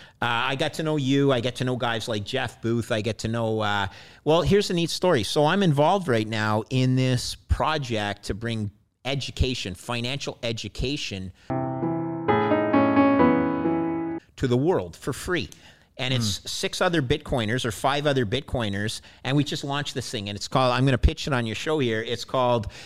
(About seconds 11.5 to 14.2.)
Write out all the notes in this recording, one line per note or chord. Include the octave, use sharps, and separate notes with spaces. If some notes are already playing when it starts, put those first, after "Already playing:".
Already playing: C3 E3
E3
A2 G#4
D#4
A2 C#4
C#4
E3 B3
E3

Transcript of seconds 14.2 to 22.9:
to the world for free. And it's mm. six other Bitcoiners or five other Bitcoiners. And we just launched this thing. And it's called, I'm going to pitch it on your show here. It's called